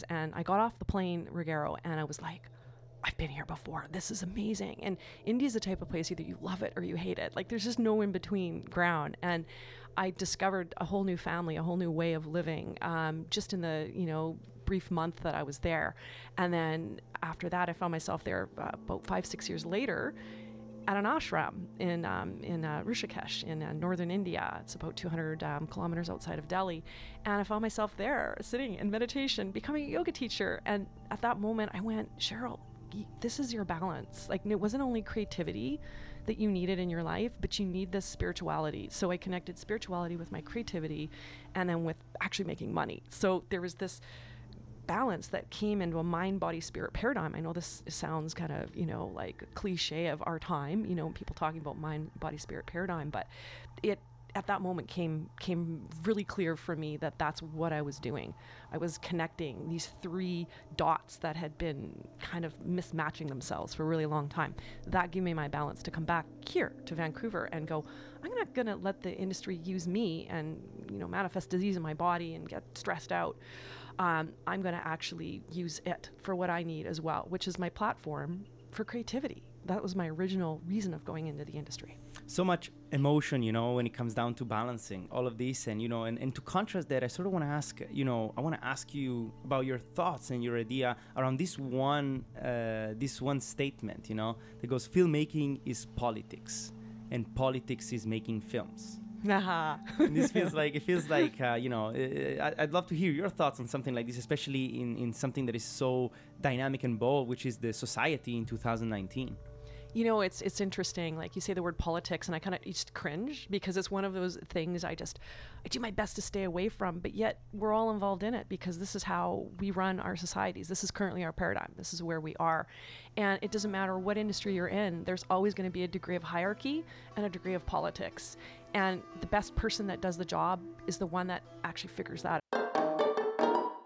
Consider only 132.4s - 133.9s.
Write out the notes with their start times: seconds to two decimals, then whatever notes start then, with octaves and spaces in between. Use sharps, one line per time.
132.53 C5 F5
132.75 D#3 E3
132.99 A4 D5
133.17 A4
133.39 D#4 F4 A#4
133.55 B5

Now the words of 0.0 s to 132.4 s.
And I got off the plane, Ruggero, and I was like, I've been here before. This is amazing. And India's the type of place either you love it or you hate it. Like there's just no in between ground. And I discovered a whole new family, a whole new way of living, um, just in the you know brief month that I was there. And then after that, I found myself there uh, about five six years later at an ashram in um, in uh, Rishikesh in uh, northern India. It's about 200 um, kilometers outside of Delhi, and I found myself there sitting in meditation, becoming a yoga teacher. And at that moment, I went, Cheryl, this is your balance. Like it wasn't only creativity that you needed in your life, but you need this spirituality. So I connected spirituality with my creativity, and then with actually making money. So there was this balance that came into a mind body spirit paradigm. I know this sounds kind of, you know, like cliche of our time, you know, people talking about mind body spirit paradigm, but it at that moment came came really clear for me that that's what I was doing. I was connecting these three dots that had been kind of mismatching themselves for a really long time. That gave me my balance to come back here to Vancouver and go, I'm not going to let the industry use me and you know manifest disease in my body and get stressed out. Um, I'm going to actually use it for what I need as well, which is my platform for creativity that was my original reason of going into the industry. So much emotion, you know, when it comes down to balancing all of this, and you know, and, and to contrast that, I sort of want to ask, you know, I want to ask you about your thoughts and your idea around this one, uh, this one statement, you know, that goes, filmmaking is politics, and politics is making films. This feels like it feels like uh, you know I'd love to hear your thoughts on something like this, especially in, in something that is so dynamic and bold, which is the society in 2019. You know, it's it's interesting. Like you say the word politics, and I kind of just cringe because it's one of those things I just I do my best to stay away from. But yet we're all involved in it because this is how we run our societies. This is currently our paradigm. This is where we are, and it doesn't matter what industry you're in. There's always going to be a degree of hierarchy and a degree of politics. And the best person that does the job is the one that actually figures that